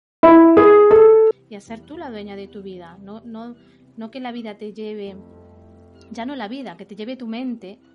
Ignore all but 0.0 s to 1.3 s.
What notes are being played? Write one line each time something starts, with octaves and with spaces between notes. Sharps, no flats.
E4
G#4
A4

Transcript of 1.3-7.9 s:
y a ser tú la dueña de tu vida. No, no, no que la vida te lleve, ya no la vida, que te lleve tu mente.